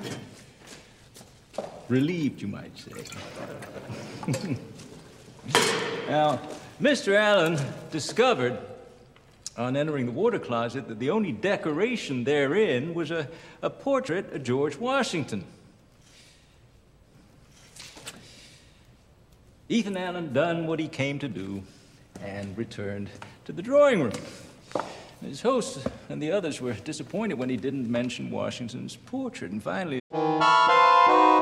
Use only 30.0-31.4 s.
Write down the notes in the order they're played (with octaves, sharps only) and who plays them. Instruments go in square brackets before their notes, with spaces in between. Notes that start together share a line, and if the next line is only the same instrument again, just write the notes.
[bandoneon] D#3 E3
E5 A5 B5 C#6 F6
B4 C5 F5 A5 C6
D#4 F#4 B4 C5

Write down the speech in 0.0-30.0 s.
relieved, you might say. now, Mr. Allen discovered on entering the water closet that the only decoration therein was a, a portrait of George Washington. Ethan Allen done what he came to do and returned to the drawing room. His host and the others were disappointed when he didn't mention Washington's portrait, and finally